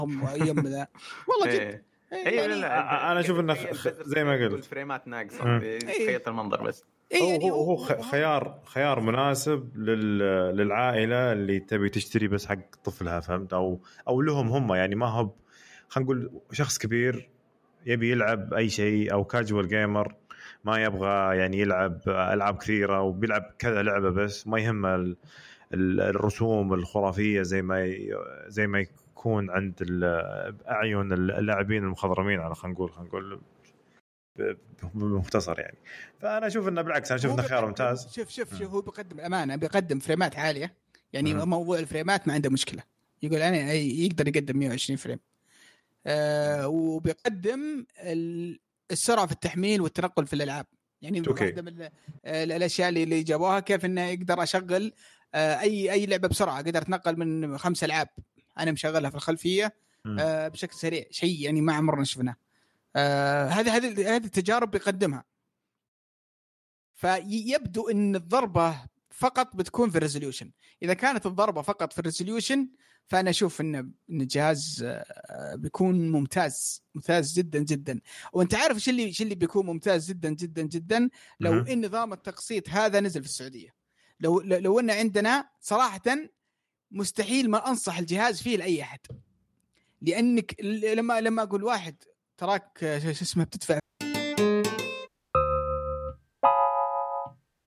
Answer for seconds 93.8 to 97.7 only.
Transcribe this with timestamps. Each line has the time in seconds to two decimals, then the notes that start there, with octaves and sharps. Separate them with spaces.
94.01 D4
94.14 D4
94.37 G#3
94.64 A3
94.79 C5
95.35 D2 C5 D#6 E6
96.43 C#5 F5 G#5 A5 B5 D#6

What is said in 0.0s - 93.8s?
هم يم ذا والله جد إيه. إيه، أيوه يعني- لا لا أنا أشوف إنه تخيل خ- بس زي ما قلت. الفريمات ناقصة. تخيل المنظر بس إيه هو يعني هو, هو خ- خيار خيار مناسب لل للعائلة اللي تبي تشتري بس حق طفلها فهمت أو أو لهم هم يعني ما هو ب- خلينا نقول شخص كبير يبي يلعب أي شيء أو كاجوال جيمر ما يبغى يعني يلعب ألعاب كثيرة وبيلعب كذا لعبة بس ما يهمه ال- ال- الرسوم الخرافية زي ما زي ما يكون عند أعين اللاعبين المخضرمين على خلينا نقول خلينا نقول بمختصر يعني. فأنا أشوف إنه بالعكس أنا أشوف إنه خيار ممتاز. شوف شوف شوف هو بيقدم أمانة بيقدم فريمات عالية. يعني مم. موضوع الفريمات ما عنده مشكلة. يقول أنا يقدر يقدم 120 frame. آه وبيقدم ال- السرعة في التحميل والتنقل في الألعاب. يعني أوكي. واحدة من ال- الأشياء اللي اللي جابوها كيف انه يقدر أشغل آه أي أي لعبة بسرعة. أقدر أتنقل من خمس ألعاب أنا مشغلها في الخلفية. آه بشكل سريع. شيء يعني ما عمرنا شفناه. آه هذه هذه هذه التجارب بيقدمها. فيبدو إن الضربة فقط بتكون في ال resolution. إذا كانت الضربة فقط في ال resolution فأنا أشوف إن إن الجهاز آه، بيكون ممتاز ممتاز جدا جدا. وأنت عارف إيش اللي إيش اللي بيكون ممتاز جدا جدا جدا؟ لو. إن نظام التقسيط هذا نزل في السعودية. لو لو إن عندنا صراحة مستحيل ما أنصح الجهاز فيه لأي أحد. لأنك لما لما أقول واحد تراك شو اسمه بتدفع